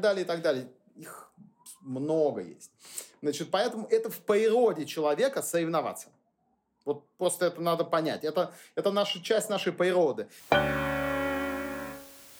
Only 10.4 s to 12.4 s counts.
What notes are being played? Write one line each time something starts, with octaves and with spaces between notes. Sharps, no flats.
D2 C#4 D5 G5 F#6 G7